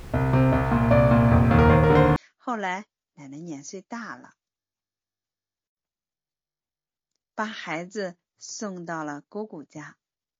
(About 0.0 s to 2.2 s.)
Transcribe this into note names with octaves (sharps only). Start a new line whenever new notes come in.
C2
C3
C2
A#2
C2 D5
A#2
F1
D#2
A#4
D#2 C5
A#4
D3
C5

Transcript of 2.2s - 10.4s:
后来奶奶年岁大了，把孩子送到了姑姑家。